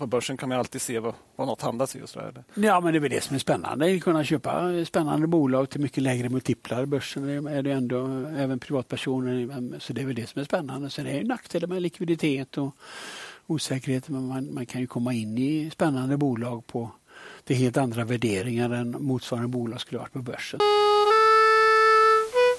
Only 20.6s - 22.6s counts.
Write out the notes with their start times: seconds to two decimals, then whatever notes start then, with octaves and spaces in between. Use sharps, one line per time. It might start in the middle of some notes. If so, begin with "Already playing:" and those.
Already playing: G#4
21.06 G#4
21.10 A4
22.35 B4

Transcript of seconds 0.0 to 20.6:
På börsen kan man alltid se vad, vad något handlas i. Och så Ja, men det är väl det som är spännande. Att kunna köpa spännande bolag till mycket lägre multiplar. Börsen är det ändå även privatpersoner. Så det är väl det som är spännande. Sen är det nackdelar med likviditet och osäkerhet. Men man, man kan ju komma in i spännande bolag på det är helt andra värderingar än motsvarande bolag skulle varit på börsen.